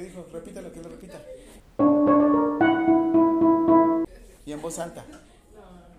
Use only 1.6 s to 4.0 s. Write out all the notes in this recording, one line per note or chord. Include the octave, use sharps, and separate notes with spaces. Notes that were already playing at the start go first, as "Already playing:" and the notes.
D4 C#5
D4 C#5
D5
A#4
E4 F#5
E4
E4
E4
E4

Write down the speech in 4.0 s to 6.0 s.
Y en voz alta.